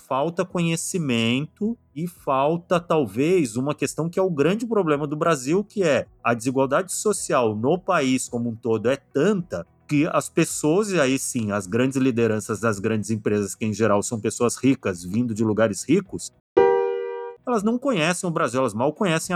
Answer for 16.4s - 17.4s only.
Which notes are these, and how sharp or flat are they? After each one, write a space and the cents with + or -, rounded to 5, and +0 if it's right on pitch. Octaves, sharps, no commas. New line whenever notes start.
G4 +0 A#4 +35